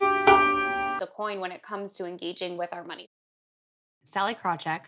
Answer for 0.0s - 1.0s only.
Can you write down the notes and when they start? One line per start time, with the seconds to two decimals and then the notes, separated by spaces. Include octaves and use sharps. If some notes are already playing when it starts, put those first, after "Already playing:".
Already playing: G4 G5
0.27 G4 G5